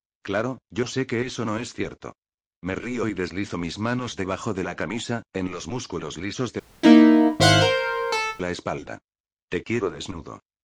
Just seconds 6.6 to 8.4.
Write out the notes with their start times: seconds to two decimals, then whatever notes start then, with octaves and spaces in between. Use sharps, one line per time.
6.83 A#3 D#4 E4
7.40 G#1 E4 C5 F5 F#5 F#6
7.61 A#4 C5
8.12 A4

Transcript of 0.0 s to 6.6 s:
Claro, yo sé que eso no es cierto. Me río y deslizo mis manos debajo de la camisa, en los músculos lisos de